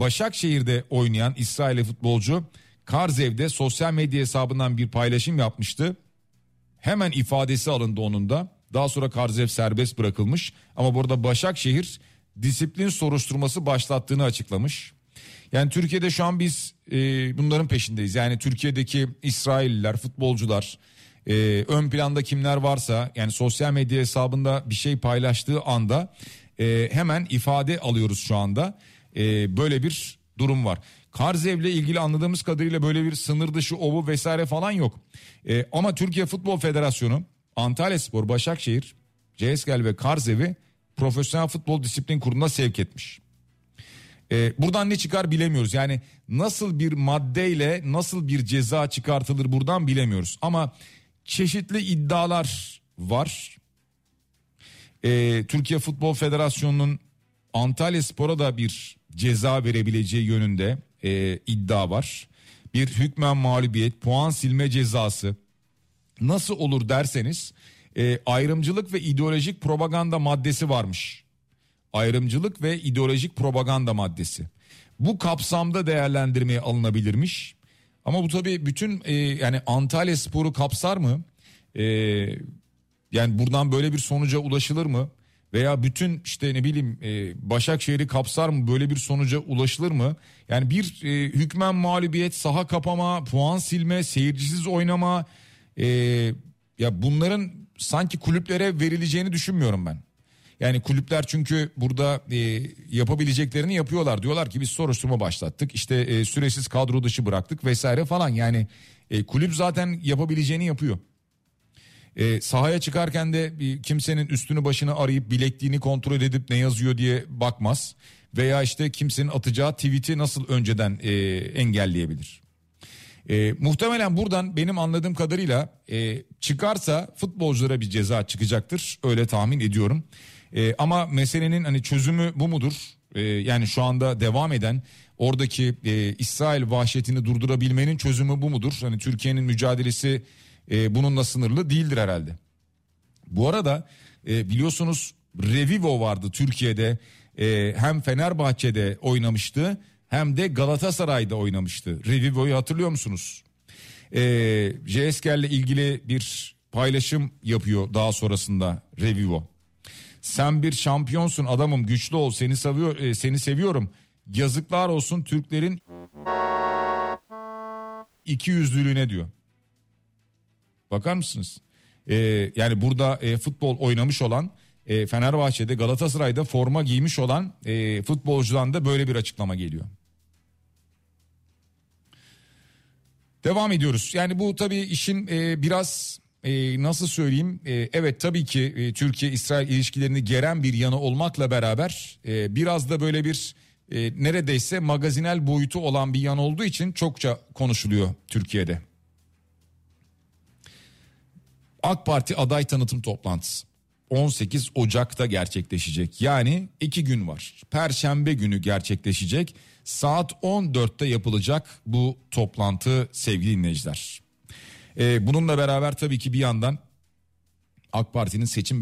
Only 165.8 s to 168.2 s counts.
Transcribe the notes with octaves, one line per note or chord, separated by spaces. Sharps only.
F2
D2
D#2 D#3 A3 F#4 C#5 A#5
A3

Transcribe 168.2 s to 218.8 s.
iki yüzlülüğüne diyor. Bakar mısınız? Ee, yani burada e, futbol oynamış olan e, Fenerbahçe'de Galatasaray'da forma giymiş olan e, futbolcudan da böyle bir açıklama geliyor. Devam ediyoruz. Yani bu tabii işin e, biraz e, nasıl söyleyeyim? E, evet tabii ki e, Türkiye-İsrail ilişkilerini geren bir yanı olmakla beraber e, biraz da böyle bir e, neredeyse magazinel boyutu olan bir yan olduğu için çokça konuşuluyor Türkiye'de. AK Parti aday tanıtım toplantısı 18 Ocak'ta gerçekleşecek. Yani iki gün var. Perşembe günü gerçekleşecek. Saat 14'te yapılacak bu toplantı sevgili dinleyiciler. Ee, bununla beraber tabii ki bir yandan AK Parti'nin seçim